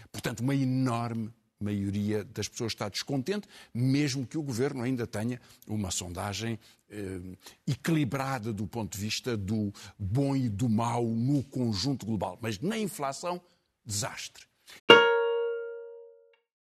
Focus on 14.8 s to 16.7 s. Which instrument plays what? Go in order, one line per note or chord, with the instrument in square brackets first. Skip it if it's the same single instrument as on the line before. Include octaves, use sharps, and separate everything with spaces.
[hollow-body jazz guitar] A#4 C#5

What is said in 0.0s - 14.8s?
Portanto, uma enorme maioria das pessoas está descontente, mesmo que o governo ainda tenha uma sondagem eh, equilibrada do ponto de vista do bom e do mau no conjunto global. Mas na inflação, desastre.